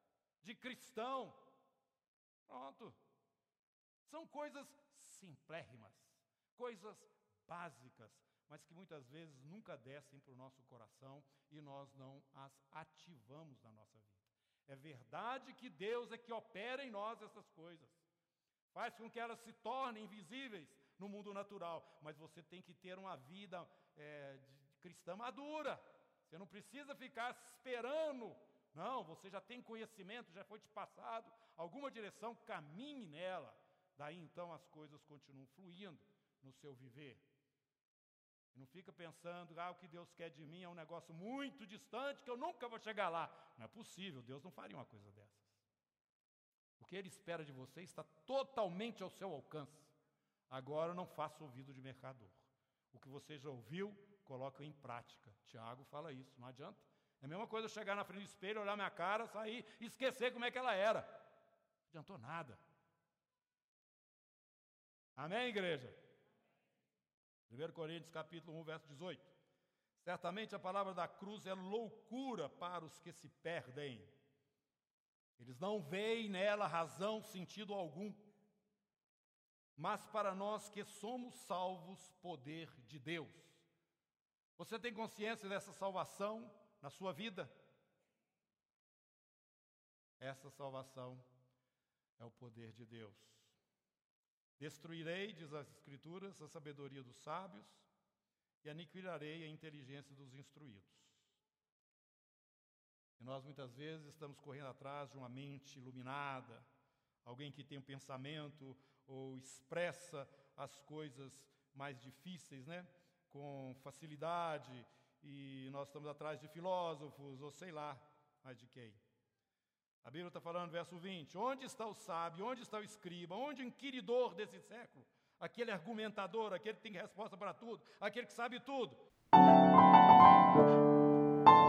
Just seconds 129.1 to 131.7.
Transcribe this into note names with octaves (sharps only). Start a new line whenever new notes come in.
D3 F#3 C4 F#5 A5
E5 G5
F#5
C6
G5 B5
F#5 A5
F#5 A5
C6
G5 B5
D3 A3 D4
A5 C6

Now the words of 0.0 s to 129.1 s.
de cristão. Pronto. São coisas simplérrimas, coisas básicas, mas que muitas vezes nunca descem para o nosso coração e nós não as ativamos na nossa vida. É verdade que Deus é que opera em nós essas coisas. Faz com que elas se tornem visíveis no mundo natural. Mas você tem que ter uma vida é, de cristã madura. Você não precisa ficar esperando. Não, você já tem conhecimento, já foi te passado alguma direção, caminhe nela. Daí então as coisas continuam fluindo no seu viver. E não fica pensando, ah, o que Deus quer de mim é um negócio muito distante que eu nunca vou chegar lá. Não é possível, Deus não faria uma coisa dessas. O que Ele espera de você está totalmente ao seu alcance. Agora não faça ouvido de mercador. O que você já ouviu, coloca em prática. Tiago fala isso, não adianta. É a mesma coisa eu chegar na frente do espelho, olhar minha cara, sair e esquecer como é que ela era. Não adiantou nada. Amém, igreja? 1 Coríntios capítulo 1, verso 18. Certamente a palavra da cruz é loucura para os que se perdem. Eles não veem nela razão, sentido algum. Mas para nós que somos salvos, poder de Deus. Você tem consciência dessa salvação na sua vida? Essa salvação é o poder de Deus. Destruirei, diz as Escrituras, a sabedoria dos sábios e aniquilarei a inteligência dos instruídos. E nós muitas vezes estamos correndo atrás de uma mente iluminada, alguém que tem um pensamento ou expressa as coisas mais difíceis, né? Com facilidade, e nós estamos atrás de filósofos ou sei lá mais de quem. A Bíblia está falando, verso 20: Onde está o sábio, onde está o escriba, onde o inquiridor desse século? Aquele argumentador, aquele que tem resposta para tudo, aquele que sabe tudo.